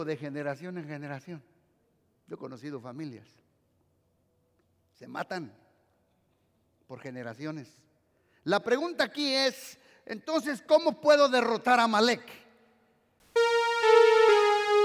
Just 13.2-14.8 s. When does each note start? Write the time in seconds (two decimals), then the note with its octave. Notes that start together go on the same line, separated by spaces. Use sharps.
13.36 A#4
13.82 A4
14.28 G#4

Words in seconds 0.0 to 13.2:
de generación en generación. Yo he conocido familias. Se matan por generaciones. La pregunta aquí es, entonces, ¿cómo puedo derrotar a Malek?